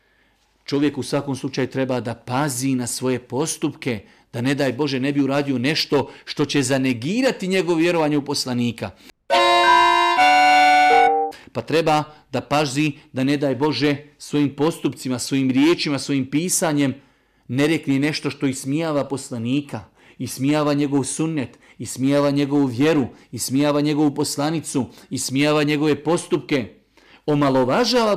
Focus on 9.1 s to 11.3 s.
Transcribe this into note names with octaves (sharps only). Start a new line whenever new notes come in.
F4 C#5 E5 F5 A#5
B5 G6
D4 F#5 F6
A#4 G5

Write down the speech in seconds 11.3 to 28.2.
Pa treba da pazi da ne daj Bože svojim postupcima, svojim riječima, svojim pisanjem ne rekne nešto što ismijava poslanika, ismijava njegov sunnet, ismijava njegovu vjeru, ismijava njegovu poslanicu, ismijava njegove postupke, omalovažava